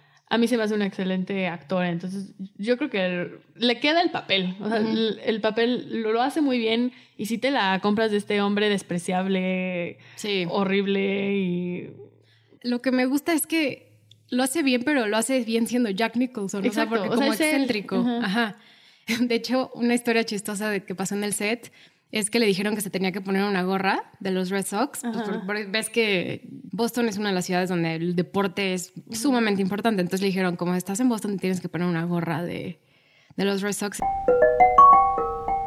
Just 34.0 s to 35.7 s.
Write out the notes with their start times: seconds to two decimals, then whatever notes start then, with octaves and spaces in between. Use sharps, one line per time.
34.02 G5
34.28 B4
34.42 D#5
34.60 F#5
34.78 C#6
34.93 G5
35.18 A#4
35.48 G5